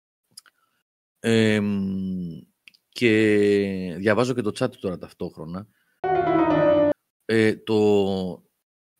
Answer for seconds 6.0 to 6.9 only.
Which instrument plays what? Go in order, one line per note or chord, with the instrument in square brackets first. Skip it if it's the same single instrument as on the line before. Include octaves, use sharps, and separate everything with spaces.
[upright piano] F#4
F4
E4
D#4
F#2 D4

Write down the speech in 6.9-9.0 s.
Ε, το,